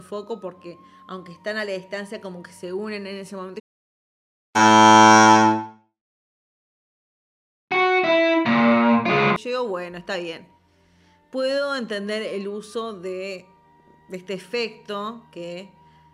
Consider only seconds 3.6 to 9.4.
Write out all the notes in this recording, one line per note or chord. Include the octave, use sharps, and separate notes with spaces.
A2
F#4
E4
A#2
G#3 F4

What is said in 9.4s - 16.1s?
Yo digo, bueno, está bien. Puedo entender el uso de, de este efecto que